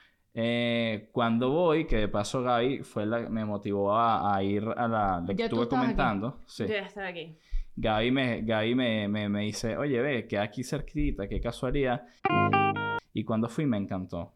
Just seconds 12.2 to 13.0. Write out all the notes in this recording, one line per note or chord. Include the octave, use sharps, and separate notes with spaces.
G4
G#1 G#2 D#3 F4
G4
A#4